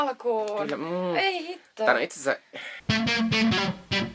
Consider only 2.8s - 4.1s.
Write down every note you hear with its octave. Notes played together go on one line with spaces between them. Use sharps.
A3
A#3
A3
F#3
G3
G3